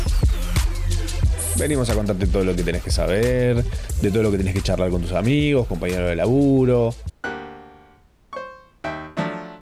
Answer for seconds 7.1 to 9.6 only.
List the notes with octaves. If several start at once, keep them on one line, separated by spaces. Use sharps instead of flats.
D2 A#3 G4 F#6
C5 C#6
D#2 E5 G5
F3 F#3 A3 D4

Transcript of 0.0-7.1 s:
Venimos a contarte todo lo que tenés que saber, de todo lo que tenés que charlar con tus amigos, compañeros de laburo,